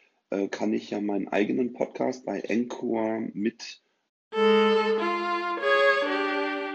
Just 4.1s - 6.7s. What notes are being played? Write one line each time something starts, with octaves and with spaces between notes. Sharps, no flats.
G#3 A4
F4
G#4 C#5
D4 G4